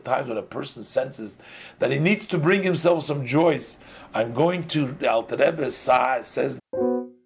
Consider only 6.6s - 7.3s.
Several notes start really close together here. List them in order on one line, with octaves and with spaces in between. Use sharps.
C5 F#4 B3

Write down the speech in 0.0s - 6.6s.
time when a person senses that he needs to bring himself some joys, I'm going to, the Alter Rebbe says